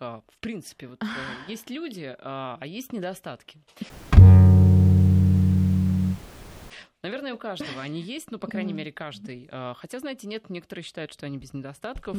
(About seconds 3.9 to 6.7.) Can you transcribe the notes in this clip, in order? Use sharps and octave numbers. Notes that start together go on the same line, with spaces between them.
F#2 D3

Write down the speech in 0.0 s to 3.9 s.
А, в принципе, вот э, есть люди, а, а есть недостатки.